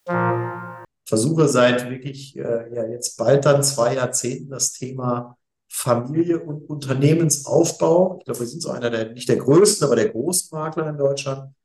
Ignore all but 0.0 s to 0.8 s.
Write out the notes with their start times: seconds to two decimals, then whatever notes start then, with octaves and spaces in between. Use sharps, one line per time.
0.08 A#2 F3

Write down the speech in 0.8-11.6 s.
versuche seit wirklich, äh, ja, jetzt bald dann zwei Jahrzehnten das Thema Familie und Unternehmensaufbau. Ich glaube, wir sind so einer der, nicht der größten, aber der großen Makler in Deutschland.